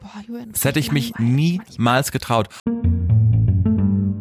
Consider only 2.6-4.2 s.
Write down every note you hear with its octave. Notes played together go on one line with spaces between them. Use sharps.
A#3
F2
A2
A1
F#2
A3
G2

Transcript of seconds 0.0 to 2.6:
Boah, Julian, Das hätte ich mich niemals getraut.